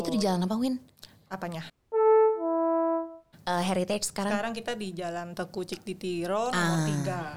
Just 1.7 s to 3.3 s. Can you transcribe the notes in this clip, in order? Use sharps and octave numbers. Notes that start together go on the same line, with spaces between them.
A4
E4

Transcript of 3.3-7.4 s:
Eh, Heritage sekarang. Sekarang kita di Jalan Teku Ciktitiro nomor Ah, 3.